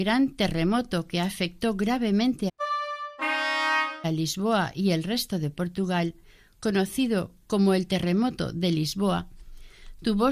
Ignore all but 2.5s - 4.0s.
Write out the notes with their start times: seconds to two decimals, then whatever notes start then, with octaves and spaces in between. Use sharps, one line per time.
2.60 D5
3.20 C#4 D#4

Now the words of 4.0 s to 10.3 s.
a Lisboa y el resto de Portugal, conocido como el terremoto de Lisboa, tuvo